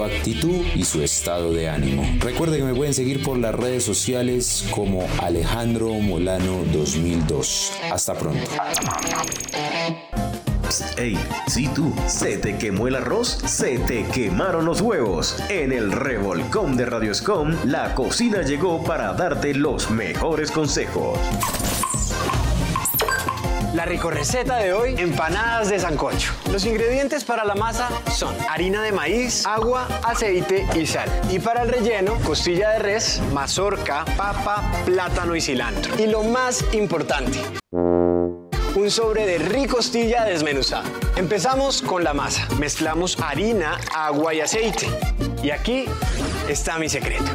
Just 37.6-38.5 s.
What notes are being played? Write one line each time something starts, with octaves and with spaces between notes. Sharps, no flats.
F2